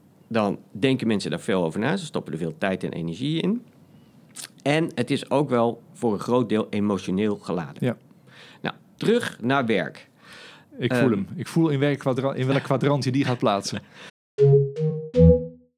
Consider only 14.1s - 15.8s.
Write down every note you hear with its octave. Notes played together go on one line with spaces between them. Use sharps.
C#3
D#3
E2 E3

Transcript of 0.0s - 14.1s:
dan denken mensen daar veel over na. Ze stoppen er veel tijd en energie in. En het is ook wel voor een groot deel emotioneel geladen. Ja. Nou, terug naar werk. Ik voel hem. Ik voel in, welk kwadrant, in welk kwadrant je die gaat plaatsen.